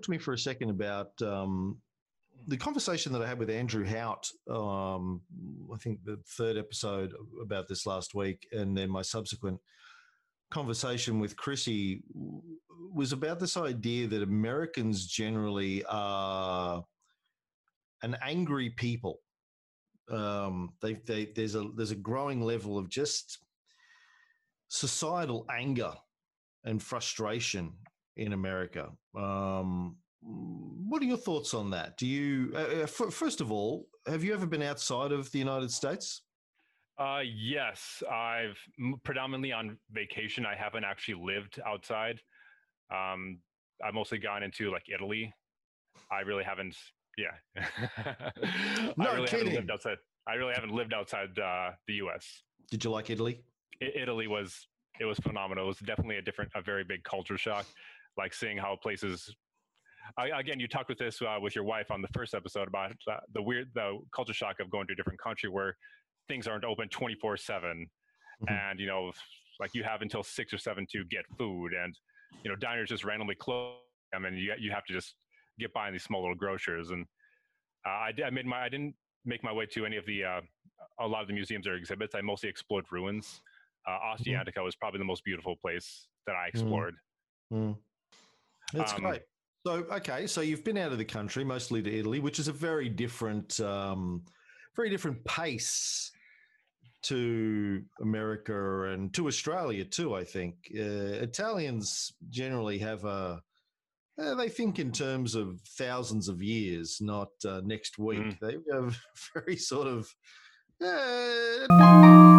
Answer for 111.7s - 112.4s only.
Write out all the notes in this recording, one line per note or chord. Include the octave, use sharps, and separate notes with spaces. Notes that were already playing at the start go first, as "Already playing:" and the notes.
Already playing: F3 D#6
D#4 G#5 C6
A#5 D6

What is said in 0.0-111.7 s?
to me for a second about um, the conversation that I had with Andrew Hout? Um, I think the third episode about this last week, and then my subsequent conversation with Chrissy was about this idea that Americans generally are an angry people. Um, they, they, there's a there's a growing level of just societal anger and frustration in America. Um, what are your thoughts on that? Do you, uh, uh, f- first of all, have you ever been outside of the United States? Uh, yes, I've predominantly on vacation. I haven't actually lived outside. Um, I've mostly gone into like Italy. I really haven't. Yeah, No I really kidding. haven't lived outside. I really haven't lived outside uh, the U.S. Did you like Italy? Italy was it was phenomenal. It was definitely a different, a very big culture shock. Like seeing how places. I, again, you talked with this uh, with your wife on the first episode about uh, the weird, the culture shock of going to a different country where things aren't open twenty four seven, Mhm. and you know, like you have until six or seven to get food, and you know, diners just randomly close. I mean, you you have to just get by in these small little grocers, and uh, I, did, I made my I didn't make my way to any of the uh, a lot of the museums or exhibits. I mostly explored ruins. Uh, Ostia Antica was probably the most beautiful place that I explored. Mm. That's Um, great. So, okay, so you've been out of the country, mostly to Italy, which is a very different, um, very different pace to America and to Australia too. I think uh, Italians generally have a. Uh, they think in terms of thousands of years, not uh, next week. Mm. They have very sort of. Eh,